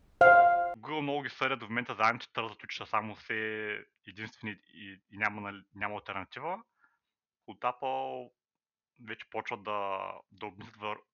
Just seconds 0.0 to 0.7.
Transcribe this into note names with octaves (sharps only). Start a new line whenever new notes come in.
C5 F5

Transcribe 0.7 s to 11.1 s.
Google много ги съдят в момента заедно, че търсят, са само се единствени и, и няма, няма альтернатива, от Apple вече почват да, да обмислят